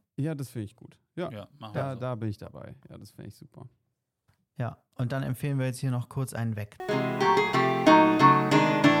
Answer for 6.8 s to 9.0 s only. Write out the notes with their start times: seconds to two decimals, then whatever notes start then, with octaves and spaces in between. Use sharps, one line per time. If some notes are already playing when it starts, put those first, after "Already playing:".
Already playing: F#4
6.89 C3 E3 G#3
7.20 A#2 F#3 A3 G4
7.37 G#4
7.53 C3 F3 A3 G4
7.87 A#2 F#3 A3 D#4
8.19 C#3 F#3 A3
8.51 C3 D#3 G#3 D4
8.84 A2 E3 D4